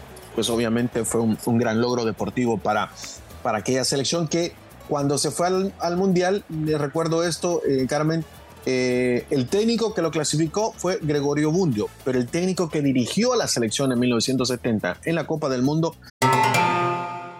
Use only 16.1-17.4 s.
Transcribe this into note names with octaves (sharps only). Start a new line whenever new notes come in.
C3
A3
G#3
F3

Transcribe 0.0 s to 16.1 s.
pues obviamente fue un, un gran logro deportivo para, para aquella selección que cuando se fue al, Mundial, le recuerdo esto, eh, Carmen, eh, el técnico que lo clasificó fue Gregorio Bundio, pero el técnico que dirigió a la selección en 1970 en la Copa del Mundo